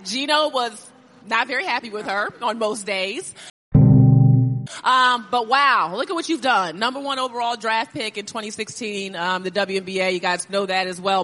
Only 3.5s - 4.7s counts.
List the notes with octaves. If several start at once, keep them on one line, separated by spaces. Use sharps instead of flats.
B2 D3 G3 C4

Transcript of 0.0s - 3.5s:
Gino was not very happy with her on most days.